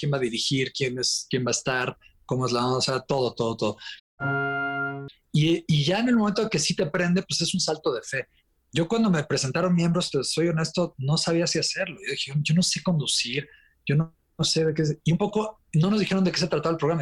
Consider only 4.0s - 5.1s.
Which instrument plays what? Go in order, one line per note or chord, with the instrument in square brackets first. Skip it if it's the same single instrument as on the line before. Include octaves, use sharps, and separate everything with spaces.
[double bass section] C#3 [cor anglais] F5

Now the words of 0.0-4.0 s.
¿Quién va a dirigir? ¿Quién es, quién va a estar? ¿Cómo es la onda? O sea, todo, todo, todo.